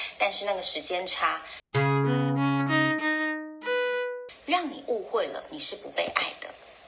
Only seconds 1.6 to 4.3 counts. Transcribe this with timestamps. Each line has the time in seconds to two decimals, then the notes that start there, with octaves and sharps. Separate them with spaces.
1.74 C#3 G#4
2.06 B3
2.38 C#4
2.69 D#4
3.01 D#4
3.63 B4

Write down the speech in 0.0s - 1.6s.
但是那个时间差